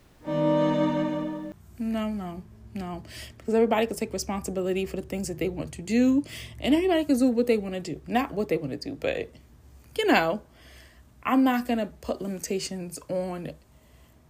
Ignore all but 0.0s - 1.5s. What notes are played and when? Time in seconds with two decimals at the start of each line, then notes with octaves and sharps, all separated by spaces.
0.23 D#3 G3 B3 D#4 D5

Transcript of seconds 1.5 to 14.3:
no, no, no. Because everybody can take responsibility for the things that they want to do, and everybody can do what they want to do. Not what they want to do, but you know, I'm not gonna put limitations on